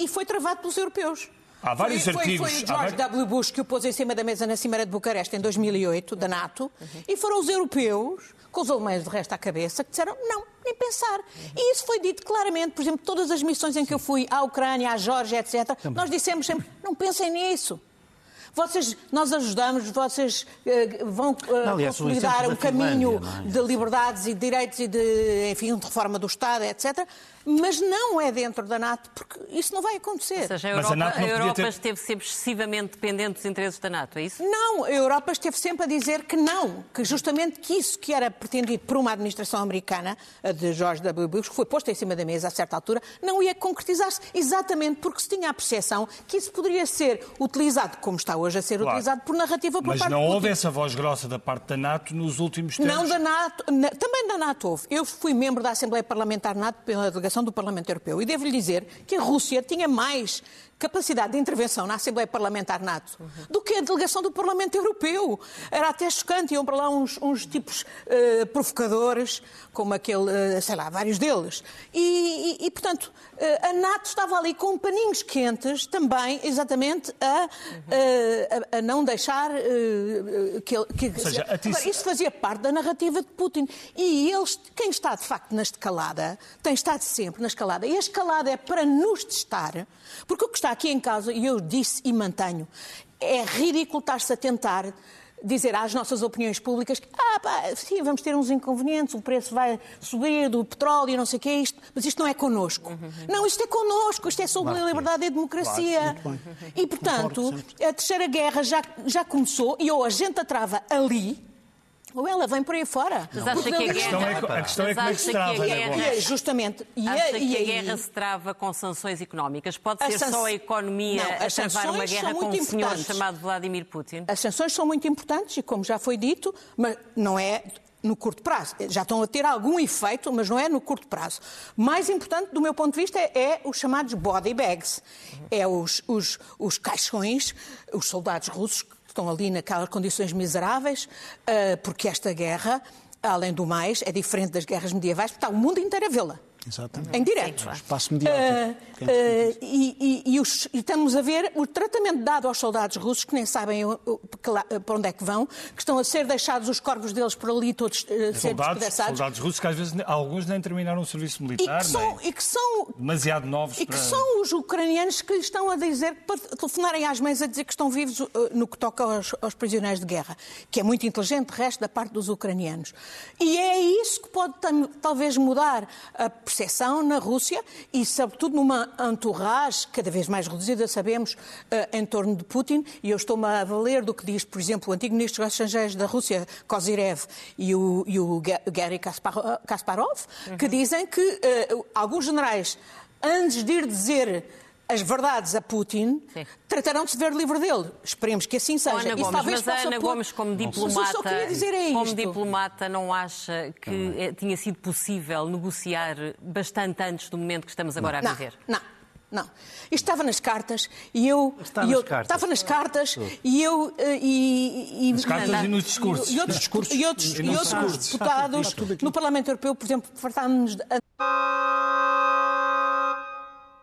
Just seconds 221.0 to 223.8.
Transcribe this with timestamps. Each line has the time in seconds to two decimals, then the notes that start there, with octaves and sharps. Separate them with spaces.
221.20 C#4 C5 D#6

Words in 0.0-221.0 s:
E foi travado pelos europeus. Há vários foi, artigos. Foi, foi o George W. Bush que o pôs em cima da mesa na Cimeira de Bucareste em 2008, da NATO, uhum. e foram os europeus, com os alemães de resto à cabeça, que disseram não, nem pensar. Uhum. E isso foi dito claramente, por exemplo, todas as missões em que eu fui à Ucrânia, à Geórgia, etc., Também. nós dissemos sempre, não pensem nisso. Vocês, nós ajudamos, vocês uh, vão uh, Aliás, consolidar um caminho é? de liberdades e de direitos e de, enfim, de reforma do Estado, etc mas não é dentro da NATO, porque isso não vai acontecer. Ou seja, a Europa, a a Europa ter... esteve sempre excessivamente dependente dos interesses da NATO, é isso? Não, a Europa esteve sempre a dizer que não, que justamente que isso que era pretendido por uma administração americana, a de George W. Bush, que foi posta em cima da mesa a certa altura, não ia concretizar-se, exatamente porque se tinha a percepção que isso poderia ser utilizado, como está hoje a ser claro. utilizado, por narrativa por mas parte Mas não houve essa voz grossa da parte da NATO nos últimos tempos? Não da NATO, também da NATO houve. Eu fui membro da Assembleia Parlamentar NATO pela delegação do Parlamento Europeu. E devo-lhe dizer que a Rússia tinha mais capacidade de intervenção na Assembleia Parlamentar NATO uhum. do que a delegação do Parlamento Europeu. Era até chocante, iam para lá uns, uns tipos uh, provocadores, como aquele, uh, sei lá, vários deles. E, e, e portanto, uh, a NATO estava ali com paninhos quentes também, exatamente, a, uhum. a, a não deixar que, que seja, Agora, isso fazia parte da narrativa de Putin. E eles, quem está de facto na escalada, tem estado sempre na escalada. E a escalada é para nos testar, porque o que está aqui em causa, e eu disse e mantenho, é ridículo estar-se a tentar dizer às nossas opiniões públicas que ah, pá, sim, vamos ter uns inconvenientes, o preço vai subir do petróleo e não sei o que é isto, mas isto não é connosco. Uhum. Não, isto é connosco, isto é sobre claro, a liberdade e a democracia. Claro, e, portanto, a Terceira Guerra já, já começou e ou a gente a trava ali, Ou ela vem por aí fora. Mas acha que a A questão é, a questão é como é que se trava, né, E é justamente. E Acha é- que e a aí- guerra se trava com sanções económicas? Pode ser sanç- só a economia Não, a as travar uma guerra com um senhor chamado Vladimir Putin? As sanções são muito importantes e, como já foi dito, mas não é no curto prazo. Já estão a ter algum efeito, mas não é no curto prazo. Mais importante, do meu ponto de vista, é, é os chamados body bags. É os, os, os caixões, os soldados russos que estão ali naquelas condições miseráveis, ah, porque esta guerra, além do mais, é diferente das guerras medievais, porque está o mundo inteiro a vê-la. Exatamente. Em direto. Espaço mediático. E- e os- e estamos a ver o tratamento dado aos soldados russos que nem sabem que lá- para onde é que vão, que estão a ser deixados os corpos deles por ali todos ser Soldados, despedaçados. soldados russos que às vezes alguns nem terminaram o serviço E militar, que, são, nem- e que são demasiado novos e que para... são os ucranianos que lhe estão a dizer, para telefonarem às mães a dizer que estão vivos uh, no que toca aos, aos prisioneiros de guerra, que é muito inteligente, de resto, da parte dos ucranianos. E é isso que pode talvez mudar a percepção na Rússia e, sobretudo, numa entourage cada vez mais reduzida, sabemos, uh, em torno de Putin. E eu estou-me a valer do que diz, por exemplo, o antigo ministro dos Estrangeiros da Rússia, Kozyrev, e o, e o Ga- Gary Kaspar- Kasparov, que dizem que uh, alguns generais antes de ir dizer as verdades a Putin, Sim. tratarão de se ver livre dele. Esperemos que assim seja. Ana Gomes, talvez mas a Ana Gomes, como diplomata, só queria dizer é como isto. diplomata, não acha que eh, tinha sido possível negociar bastante antes do momento que estamos agora a Não, viver? não, não. Isto estava nas cartas e eu. Está e nas eu cartas. Estava nas cartas e eu. eh, E, e, Nas cartas e nos discursos. E, outros, discursos e outros, e outros discursos. deputados no Parlamento Europeu, por exemplo, fartámos